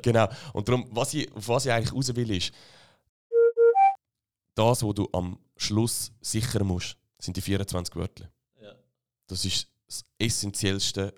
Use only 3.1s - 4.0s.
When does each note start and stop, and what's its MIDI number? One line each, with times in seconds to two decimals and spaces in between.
3.32 3.47 70
3.56 3.69 70
3.74 3.87 79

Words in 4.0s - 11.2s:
das, was du am Schluss sichern musst, sind die 24 Wörter. Ja. Das ist das Essentiellste.